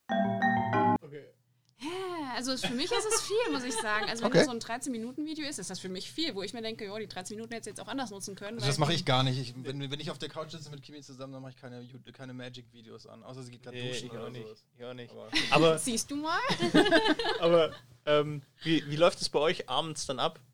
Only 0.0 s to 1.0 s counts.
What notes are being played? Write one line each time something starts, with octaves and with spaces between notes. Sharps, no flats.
G3 A#3
A#2
G3 A#3
A2
F#3 B3 D#4 G4